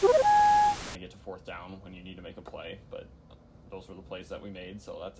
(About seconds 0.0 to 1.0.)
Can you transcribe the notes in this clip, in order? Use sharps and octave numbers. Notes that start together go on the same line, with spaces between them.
G4
B4
D#5
C5
G#5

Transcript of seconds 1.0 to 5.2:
to get to fourth down when you need to make a play, but those were the plays that we made, so that's